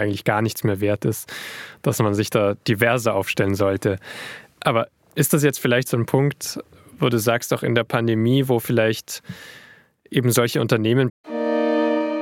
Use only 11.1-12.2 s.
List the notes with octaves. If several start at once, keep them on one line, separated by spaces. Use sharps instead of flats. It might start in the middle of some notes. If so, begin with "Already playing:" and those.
A#3 D#4 D5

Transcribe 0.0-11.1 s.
eigentlich gar nichts mehr wert ist, dass man sich da diverse aufstellen sollte. Aber ist das jetzt vielleicht so ein Punkt, wo du sagst, auch in der Pandemie, wo vielleicht eben solche Unternehmen